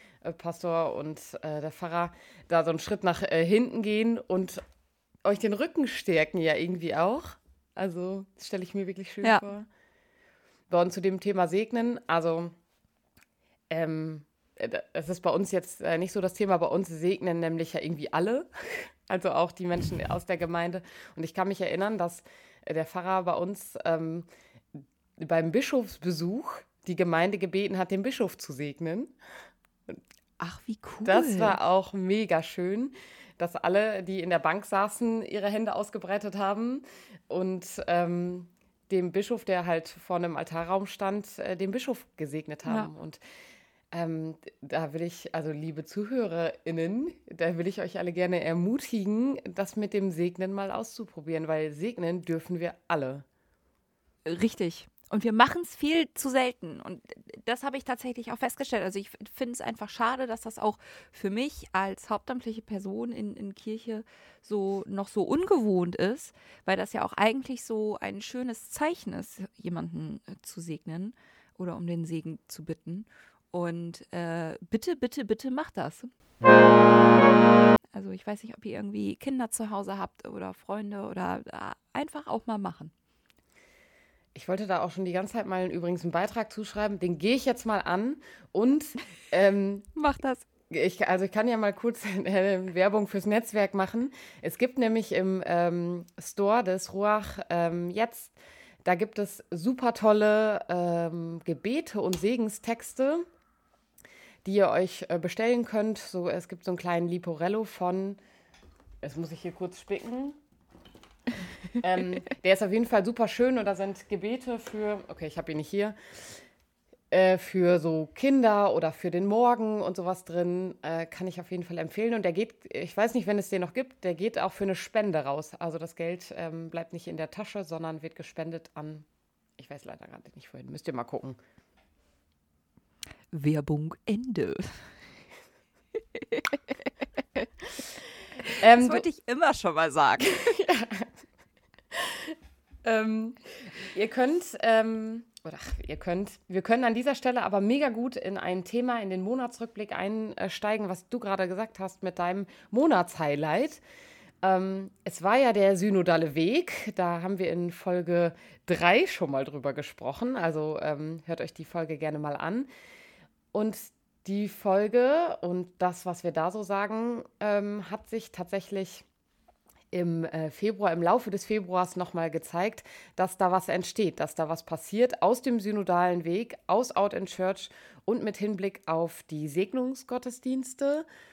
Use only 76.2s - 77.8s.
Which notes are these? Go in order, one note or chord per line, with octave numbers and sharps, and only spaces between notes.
A#2 G#3 C5
A#2 G#3 C#5